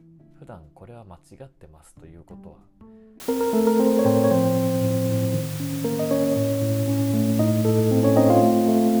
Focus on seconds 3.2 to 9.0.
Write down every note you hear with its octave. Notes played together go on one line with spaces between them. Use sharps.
C4 A#4
A#4
A3 A4
A#4
C4 C5
C#5
A2 C4 C5
C#5
F3 C4 C5
C4
A2
A2
D#3
C#4
A#3 A#4
D#5
C#4 C#5
A2
A2
C#4
A3
A2 D#4 D#5
A2 A4
C4
C#4 C#5
C4 D#4 D#5
F4 F5
A3
A3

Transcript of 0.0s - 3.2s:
普段これは間違ってますということは